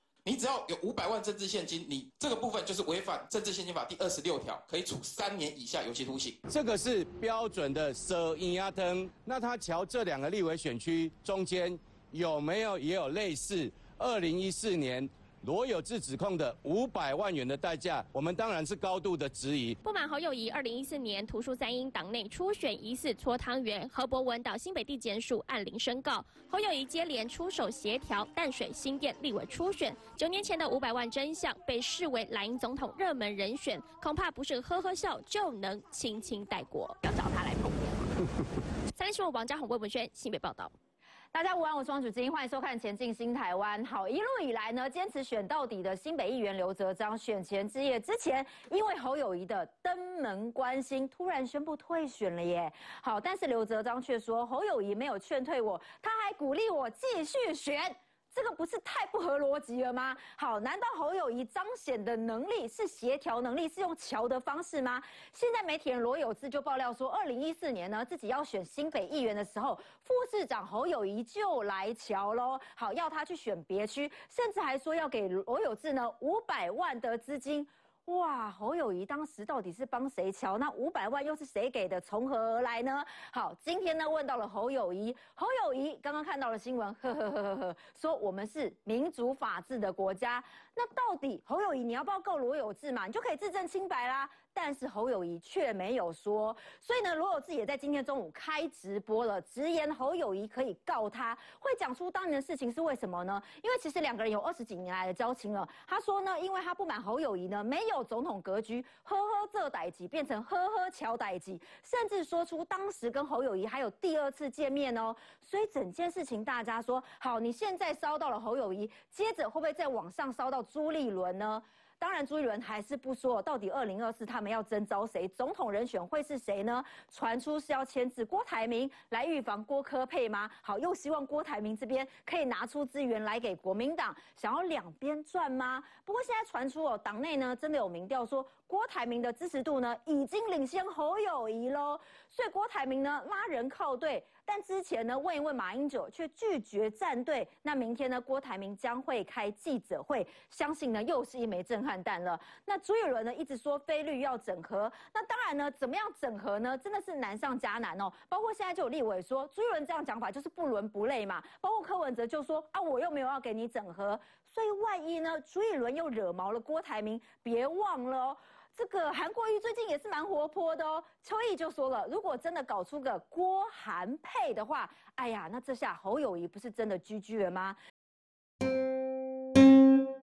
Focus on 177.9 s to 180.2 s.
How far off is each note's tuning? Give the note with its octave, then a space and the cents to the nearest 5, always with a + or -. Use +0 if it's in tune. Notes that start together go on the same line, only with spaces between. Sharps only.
C4 +5
C4 +40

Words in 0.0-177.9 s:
你只要有五百万政治现金，你这个部分就是违反政治现金法第二十六条，可以处三年以下有期徒刑。这个是标准的收押登。那他瞧这两个立委选区中间有没有也有类似二零一四年？罗有志指控的五百万元的代价，我们当然是高度的质疑。不满侯友谊二零一四年图书三英党内初选疑似搓汤圆，何伯文到新北地检署按铃申告，侯友谊接连出手协调淡水新店立委初选。九年前的五百万真相被视为蓝营总统热门人选，恐怕不是呵呵笑就能轻轻带过。要找他来碰面。三立新闻王家宏、魏文轩新北报道。大家午安，我是王主金，欢迎收看《前进新台湾》。好，一路以来呢，坚持选到底的新北议员刘泽章，选前之夜之前，因为侯友谊的登门关心，突然宣布退选了耶。好，但是刘泽章却说，侯友谊没有劝退我，他还鼓励我继续选。这个不是太不合逻辑了吗？好，难道侯友谊彰显的能力是协调能力，是用桥的方式吗？现在媒体人罗有志就爆料说，二零一四年呢，自己要选新北议员的时候，副市长侯友谊就来桥喽。好，要他去选别区，甚至还说要给罗有志呢五百万的资金。哇，侯友谊当时到底是帮谁敲？那五百万又是谁给的？从何而来呢？好，今天呢问到了侯友谊，侯友谊刚刚看到了新闻，呵呵呵呵呵，说我们是民主法治的国家。那到底侯友谊你要不要告罗有志嘛？你就可以自证清白啦。但是侯友谊却没有说，所以呢，罗有志也在今天中午开直播了，直言侯友谊可以告他，会讲出当年的事情是为什么呢？因为其实两个人有二十几年来的交情了。他说呢，因为他不满侯友谊呢没有总统格局，呵呵这代机变成呵呵乔代机，甚至说出当时跟侯友谊还有第二次见面哦。所以整件事情大家说好，你现在烧到了侯友谊，接着会不会在网上烧到朱立伦呢？当然，朱一伦还是不说到底二零二四他们要征召谁，总统人选会是谁呢？传出是要牵制郭台铭来预防郭科配吗？好，又希望郭台铭这边可以拿出资源来给国民党，想要两边赚吗？不过现在传出哦，党内呢真的有民调说郭台铭的支持度呢已经领先侯友谊喽，所以郭台铭呢拉人靠队，但之前呢问一问马英九却拒绝站队，那明天呢郭台铭将会开记者会，相信呢又是一枚震撼。弹了。那朱一伦呢，一直说菲律要整合。那当然呢，怎么样整合呢？真的是难上加难哦。包括现在就有立委说，朱一伦这样讲法就是不伦不类嘛。包括柯文哲就说啊，我又没有要给你整合。所以万一呢，朱一伦又惹毛了郭台铭，别忘了哦。这个韩国瑜最近也是蛮活泼的哦，邱毅就说了，如果真的搞出个郭韩配的话，哎呀，那这下侯友谊不是真的 GG 了吗？